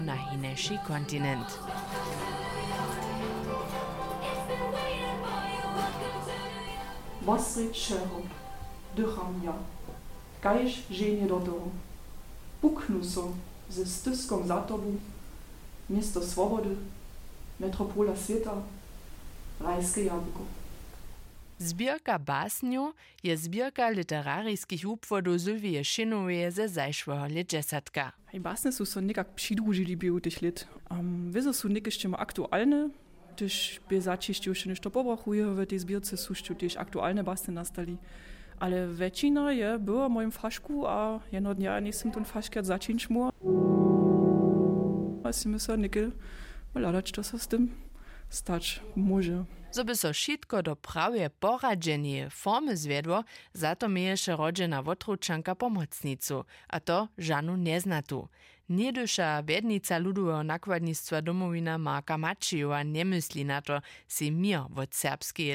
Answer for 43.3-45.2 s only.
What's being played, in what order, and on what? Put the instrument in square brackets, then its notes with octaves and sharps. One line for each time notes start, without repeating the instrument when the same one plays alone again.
[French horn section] D#2 A2 E3 G3 F#4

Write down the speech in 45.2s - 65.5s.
a si myslel nikel, čo sa s tym stać może. So by so šitko do prawie poradzenie formy zwiedło, za to mieješe rodzina Wotručanka pomocnicu, a to żanu neznatu. Niedysza biednica ludoweho nakładnictwa domowina Marka Mačiova nie myśli na to, si mir od serbskiej